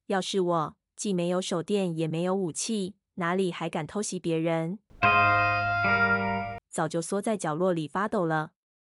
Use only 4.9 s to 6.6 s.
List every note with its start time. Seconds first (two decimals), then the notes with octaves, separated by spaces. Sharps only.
5.03 G#2 C5 D#5 F5
5.84 G3 A#4